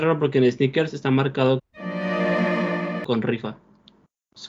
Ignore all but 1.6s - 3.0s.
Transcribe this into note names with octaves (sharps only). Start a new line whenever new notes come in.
F3 F#3 A#3 D4 D5 D#5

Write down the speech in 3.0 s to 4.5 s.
con rifa. Se